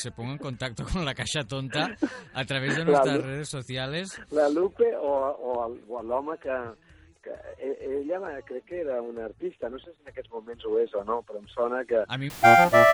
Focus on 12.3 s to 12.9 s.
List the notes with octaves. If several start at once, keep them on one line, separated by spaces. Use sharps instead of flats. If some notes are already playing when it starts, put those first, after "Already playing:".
A#2 F5 G5
F3
A#2 D5 E5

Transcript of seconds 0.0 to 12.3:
se ponga en contacto con la Caixa Tonta a través de nuestras Claro. redes sociales. La Lupe o, o, o l'home que, que... e- Ella va- crec que era una artista, no sé si en aquests moments ho és o no, però em sona que, A mi